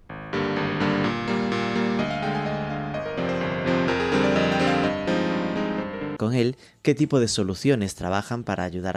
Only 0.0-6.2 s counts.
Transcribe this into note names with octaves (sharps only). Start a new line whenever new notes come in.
G#1
G2 D3 G3 A#3
G#1
G2 D3 G3 A#3
A#2
G3 A#3
A#2
G3 A#3
D2 D#5
F5
D3 G#3 G5
G#5
D2 D#5
D3 G#3 F5
G1 D#5
A#4
F2 C3 F3 C4 D5
C5
G1
F2 C3 F3 C4
F2 A#4
G#4
D3 G3 C4 A#4
D5
F2 D#5
G5
D3 G3 C4
F5
G2 D#5
F3 G#3 C4 D#4
G2
F3 G#3 C4 D#4
G2 C5
A#4
D3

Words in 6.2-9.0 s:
con él qué tipo de soluciones trabajan para ayudar